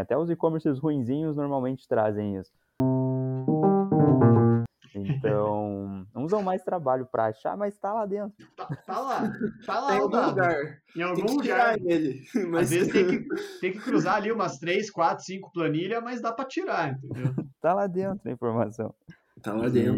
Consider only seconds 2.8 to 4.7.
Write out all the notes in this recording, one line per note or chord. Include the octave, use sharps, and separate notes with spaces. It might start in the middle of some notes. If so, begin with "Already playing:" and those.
Already playing: C3
D#3
G3
D#3
D3
C3
A#2
A#2